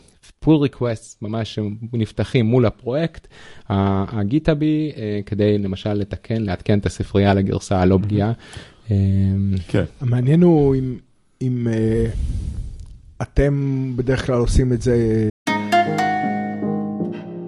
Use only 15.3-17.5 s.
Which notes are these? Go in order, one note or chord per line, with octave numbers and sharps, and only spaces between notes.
G#2 D#4
F4
D#3 G#3
F#4
G#2
D#3 G#3
A#1